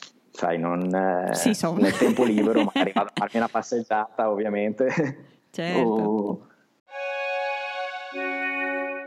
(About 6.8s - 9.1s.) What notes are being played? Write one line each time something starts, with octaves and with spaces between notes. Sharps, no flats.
C#5 F#5 G#5
C#4 F#4 D#7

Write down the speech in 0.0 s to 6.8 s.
sai, non, eh, sì, so. nel tempo libero magari vado a farmi una passeggiata ovviamente certo. o